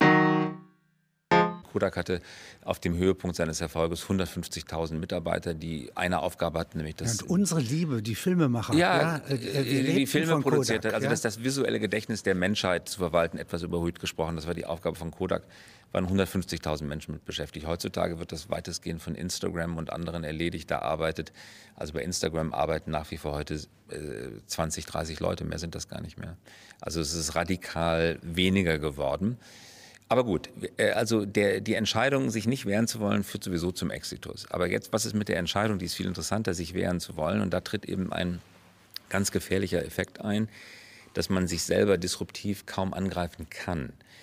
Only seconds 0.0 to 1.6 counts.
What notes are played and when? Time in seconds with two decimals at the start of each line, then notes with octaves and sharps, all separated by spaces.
0.01 D#3 F#3
1.31 F3 G#3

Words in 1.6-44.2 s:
Kodak hatte auf dem Höhepunkt seines Erfolges 150.000 Mitarbeiter, die eine Aufgabe hatten, nämlich das. Ja, und unsere Liebe, die Filmemacher, ja, ja äh, die Filme produziert hat, also das, das visuelle Gedächtnis der Menschheit zu verwalten, etwas überhöht gesprochen, das war die Aufgabe von Kodak waren 150.000 Menschen mit beschäftigt. Heutzutage wird das weitestgehend von Instagram und anderen erledigt. Da arbeitet, also bei Instagram arbeiten nach wie vor heute 20, äh, 30 Leute, mehr sind das gar nicht mehr. Also es ist radikal weniger geworden. Aber gut, äh, also der, die Entscheidung, sich nicht wehren zu wollen, führt sowieso zum Exitus. Aber jetzt, was ist mit der Entscheidung, die ist viel interessanter, sich wehren zu wollen? Und da tritt eben ein ganz gefährlicher Effekt ein, dass man sich selber disruptiv kaum angreifen kann,